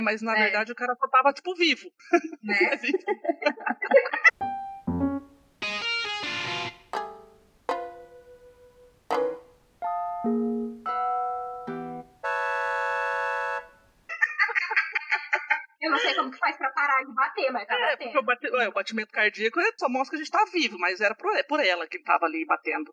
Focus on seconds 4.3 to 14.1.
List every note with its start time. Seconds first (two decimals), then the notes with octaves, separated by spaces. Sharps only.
4.41 G5
4.87 F2
5.00 C#4
5.63 G#4 D#5
5.82 A#4
6.04 G#4
6.23 D4 F4
6.45 B2 F4
6.93 G3 A3 G#4
7.69 F4 B4 C5
9.11 D#3 E3 C#4 A#4 B4 C6
9.82 F5 A5 D#6
10.24 A#3 G#4
10.86 B4 F5 F#5 E6
11.67 E3 B3 G4
12.24 B4 C#5 E5 A5